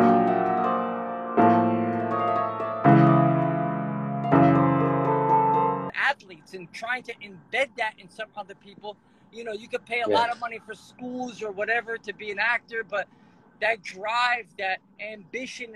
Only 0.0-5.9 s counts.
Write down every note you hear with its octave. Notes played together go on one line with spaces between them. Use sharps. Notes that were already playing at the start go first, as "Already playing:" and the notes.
Already playing: A#1 A#2 F#3 A#3
F5 G5
E5 F#5
D#5
C5 D5
A2 F3 A#3
E5
C#5 D#5
F5
E5
C#5 D#5
D5 E5
C#2 C#3 E3 F5
E5
D#5
D5 E5
F5
F#2 C#3 E3 D5 E5
C5 D5
G#4 A#4
A4 B4
A4 B4
A#4 C5